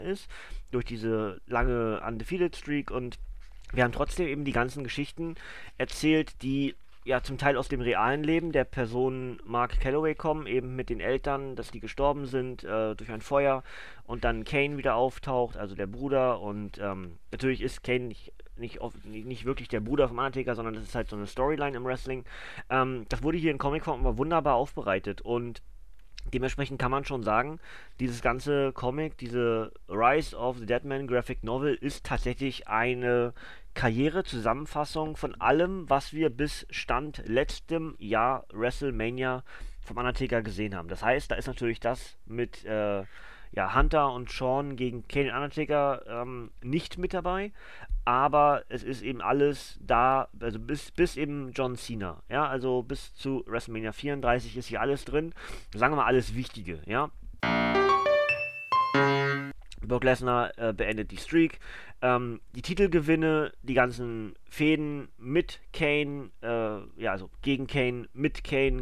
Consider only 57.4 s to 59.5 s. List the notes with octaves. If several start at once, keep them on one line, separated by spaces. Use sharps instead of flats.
A#1
G4
C#6
D5
E7
C6
C#3